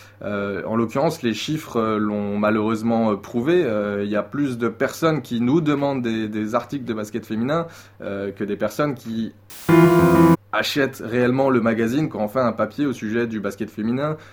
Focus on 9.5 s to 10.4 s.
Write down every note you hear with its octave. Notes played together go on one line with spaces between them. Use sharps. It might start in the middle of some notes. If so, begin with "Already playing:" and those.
E3 F4
E3
F2
E3